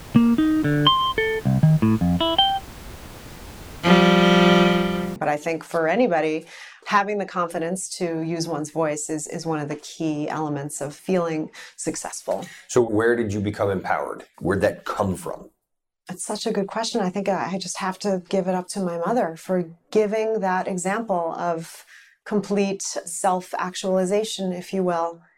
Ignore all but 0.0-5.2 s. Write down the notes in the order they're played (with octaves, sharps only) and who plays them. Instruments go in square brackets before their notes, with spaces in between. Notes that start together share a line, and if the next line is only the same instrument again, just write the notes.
[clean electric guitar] A#3
D#4
D3
C6
A4
C2
D#3
A2
F2
E4
G5
[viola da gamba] F3 G3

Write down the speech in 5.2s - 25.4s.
But I think for anybody, having the confidence to use one's voice is, is one of the key elements of feeling successful. so where did you become empowered? Where'd that come from? It's such a good question. I think I just have to give it up to my mother for giving that example of complete self actualization, if you will.